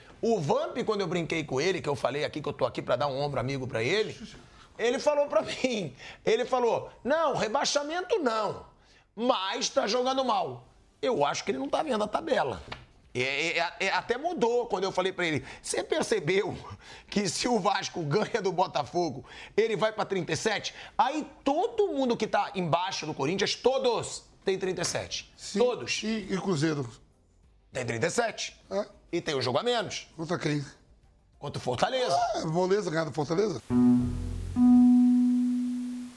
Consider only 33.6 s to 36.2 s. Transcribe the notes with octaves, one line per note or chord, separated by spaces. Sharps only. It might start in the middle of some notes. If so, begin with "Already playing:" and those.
B2
F1
B3